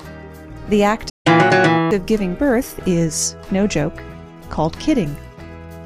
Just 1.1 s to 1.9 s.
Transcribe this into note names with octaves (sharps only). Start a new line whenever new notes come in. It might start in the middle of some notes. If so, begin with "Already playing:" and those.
A#2 E3
F#3
F#3
E3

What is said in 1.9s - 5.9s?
of giving birth is, no joke, called kidding.